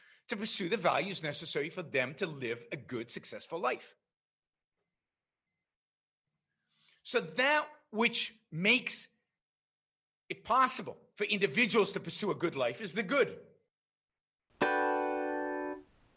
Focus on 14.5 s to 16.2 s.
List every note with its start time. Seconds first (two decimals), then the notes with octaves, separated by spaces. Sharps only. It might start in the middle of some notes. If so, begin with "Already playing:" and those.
14.62 D4 F#4 A4 B4 G5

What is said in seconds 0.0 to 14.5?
to pursue the values necessary for them to live a good, successful life. So, that which makes it possible for individuals to pursue a good life is the good.